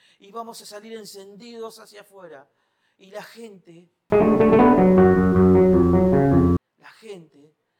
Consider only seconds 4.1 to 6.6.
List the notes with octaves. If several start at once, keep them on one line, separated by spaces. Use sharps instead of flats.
G#3
D3 A3
D3 A3
A3
D3 B3
F#3
F#2 F#4
F#2
F#2
F#3
F2
F#3
C#3
F2